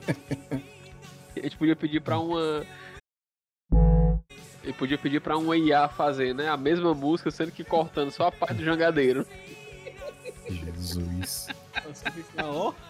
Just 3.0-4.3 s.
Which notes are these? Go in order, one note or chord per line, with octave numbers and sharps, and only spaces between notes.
G#1 D3 E3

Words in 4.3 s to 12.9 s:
Ele podia pedir pra uma IA fazer, né? A mesma música, sendo que cortando só a parte do jangadeiro. Jesus.